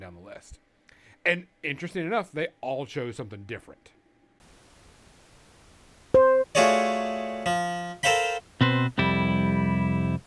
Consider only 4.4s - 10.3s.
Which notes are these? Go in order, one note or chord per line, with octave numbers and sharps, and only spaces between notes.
C5
A3 F4 F#4 G#4 C#5 D5
F3
A4 A#4 C5 F5 G5 B5
B2 C4 B4 C5
C2 F2 G3 E4